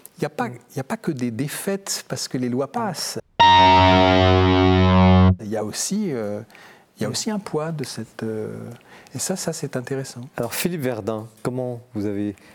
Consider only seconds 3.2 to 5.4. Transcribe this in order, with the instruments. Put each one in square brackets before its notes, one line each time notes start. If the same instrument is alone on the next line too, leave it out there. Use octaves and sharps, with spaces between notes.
[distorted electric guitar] F#2 A#5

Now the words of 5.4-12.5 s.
Il y a aussi, euh, un poids de cette... et ça, ça c'est intéressant. Alors Philippe Verdun, comment vous avez